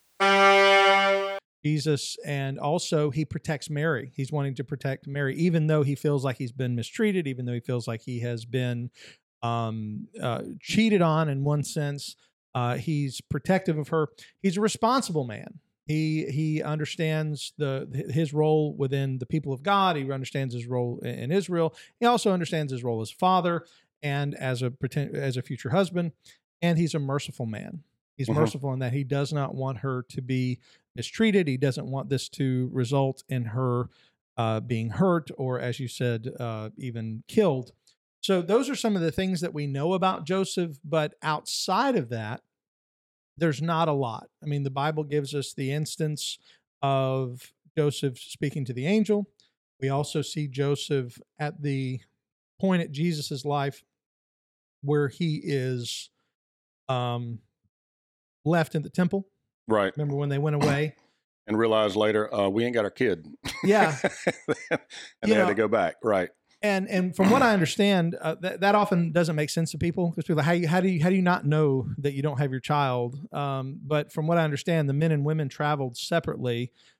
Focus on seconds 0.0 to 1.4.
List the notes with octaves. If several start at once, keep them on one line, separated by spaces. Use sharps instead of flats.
G3